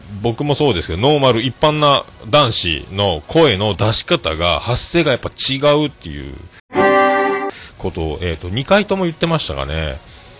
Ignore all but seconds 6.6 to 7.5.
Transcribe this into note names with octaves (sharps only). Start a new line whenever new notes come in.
C4 D4 G4